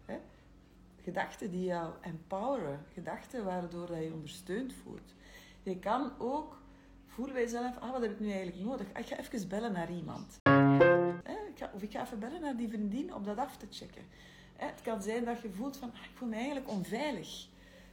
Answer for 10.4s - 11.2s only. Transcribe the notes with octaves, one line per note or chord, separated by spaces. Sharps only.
C#3 C#5
F3 C5